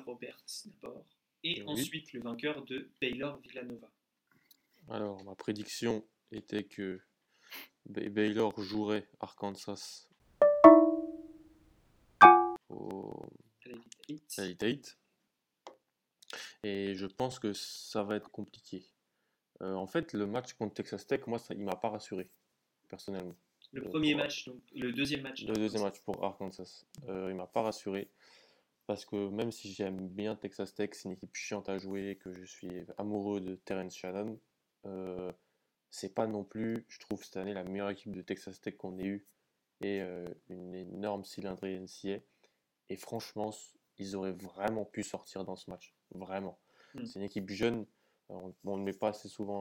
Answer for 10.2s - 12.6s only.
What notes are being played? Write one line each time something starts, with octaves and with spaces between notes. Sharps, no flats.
D5
D#4 E4 D5 E5 C#6
F4 F#5 G#5 D6 G6